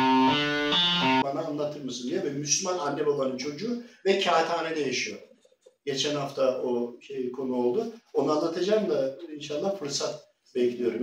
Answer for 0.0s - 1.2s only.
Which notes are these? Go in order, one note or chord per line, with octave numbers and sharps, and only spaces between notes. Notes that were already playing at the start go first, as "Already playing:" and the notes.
Already playing: C3
D3
F3
C3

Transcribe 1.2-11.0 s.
Bana anlatır mısın diyor. Ve Müslüman anne babanın çocuğu ve kağıthanede yaşıyor. Geçen hafta o şey konu oldu. Onu anlatacağım da inşallah fırsat bekliyorum.